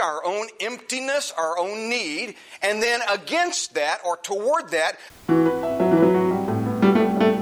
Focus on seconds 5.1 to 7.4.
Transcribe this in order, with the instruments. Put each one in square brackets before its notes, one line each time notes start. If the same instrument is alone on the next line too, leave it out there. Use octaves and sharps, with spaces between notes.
[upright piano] E3 [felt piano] F#4
[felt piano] B4
E5
[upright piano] F#3 [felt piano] E5
[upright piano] E3
[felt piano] B4
[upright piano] F#3
[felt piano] F#4
G3
A2
B3
[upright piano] G3 [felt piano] F#4
[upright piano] A3
[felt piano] G3
[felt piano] G3 [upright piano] A3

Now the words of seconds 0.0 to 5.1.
our own emptiness, our own need, and then against that or toward that,